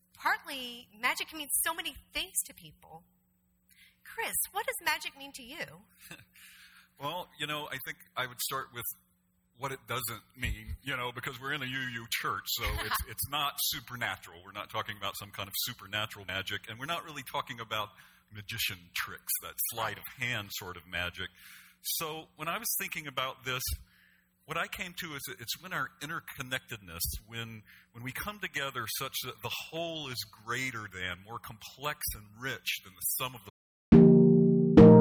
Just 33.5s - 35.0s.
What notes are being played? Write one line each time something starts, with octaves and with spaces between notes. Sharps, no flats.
D3 F3 A#3 D#4 G4
A#2 F3 A3 D#4 A#4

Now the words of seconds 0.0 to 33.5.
partly magic can mean so many things to people. Chris, what does magic mean to you? well, you know, I think I would start with what it doesn't mean, you know, because we're in a UU church, so it's, it's not supernatural. We're not talking about some kind of supernatural magic, and we're not really talking about magician tricks, that sleight of hand sort of magic. So when I was thinking about this, what I came to is it's when our interconnectedness, when, when we come together such that the whole is greater than, more complex and rich than the sum of the